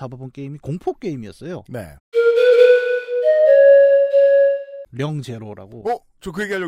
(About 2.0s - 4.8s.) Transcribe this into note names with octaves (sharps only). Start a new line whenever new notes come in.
A#4
B4
A#4
B4
D#5
C#5
C#5